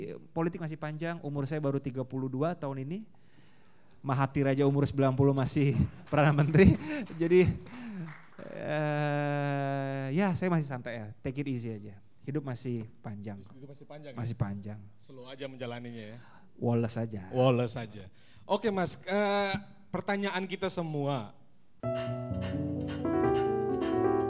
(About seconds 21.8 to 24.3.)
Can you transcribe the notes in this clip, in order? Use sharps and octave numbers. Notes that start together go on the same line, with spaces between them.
B2 E5
B2
F#2
D3
B3
B3
E4
F#4
B2 G4
A3
C4 F#4
E4
A2 F#4
G4